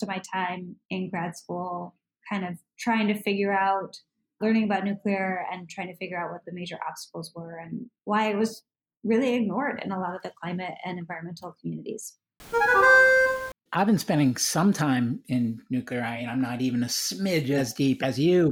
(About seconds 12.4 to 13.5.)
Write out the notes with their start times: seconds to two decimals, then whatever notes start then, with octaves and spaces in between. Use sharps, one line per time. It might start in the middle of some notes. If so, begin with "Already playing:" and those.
12.53 A#4
12.60 G#5
12.67 B4
12.75 G4
12.82 C5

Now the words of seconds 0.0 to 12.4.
of my time in grad school kind of trying to figure out, learning about nuclear and trying to figure out what the major obstacles were and why it was really ignored in a lot of the climate and environmental communities.